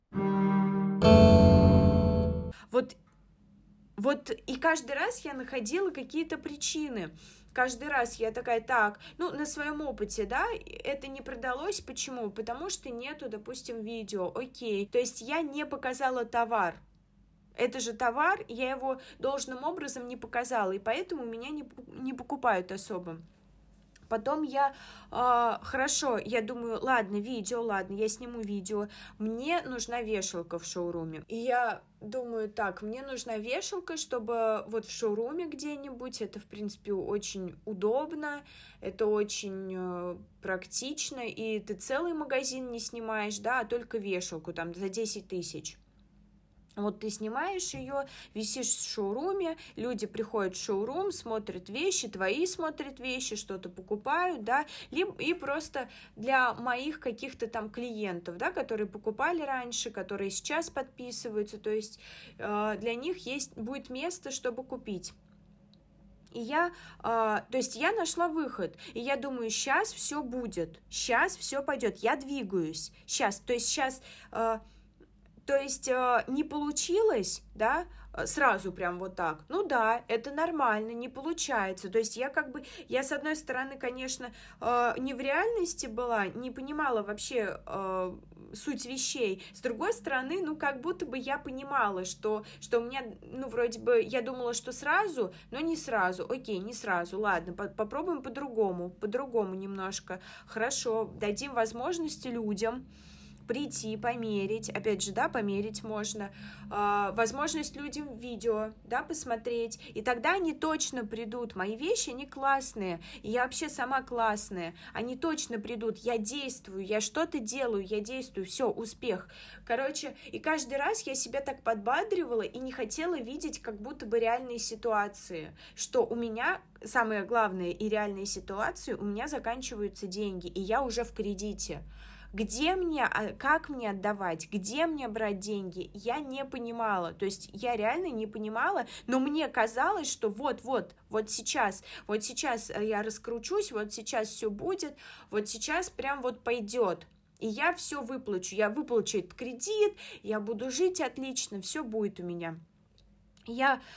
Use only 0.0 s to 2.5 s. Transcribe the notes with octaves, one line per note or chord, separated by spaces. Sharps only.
D#3 G3
F#1 E2 G2 A3